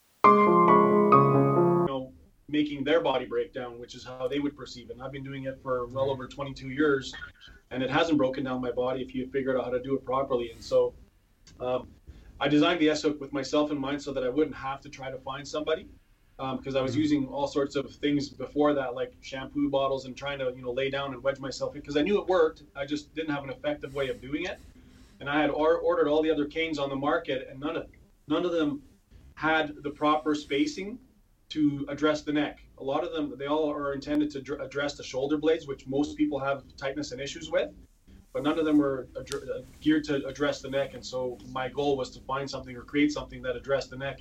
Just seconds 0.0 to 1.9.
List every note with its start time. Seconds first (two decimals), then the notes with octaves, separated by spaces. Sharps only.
0.24 G#3 C6 D6
0.47 F3
0.68 G#3 B5 C#6
0.91 G#3
1.12 C#3 C#6 D#6
1.34 C#3
1.56 F3